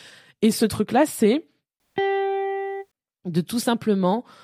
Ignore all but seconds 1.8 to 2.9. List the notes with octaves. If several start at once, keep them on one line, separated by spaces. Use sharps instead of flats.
G4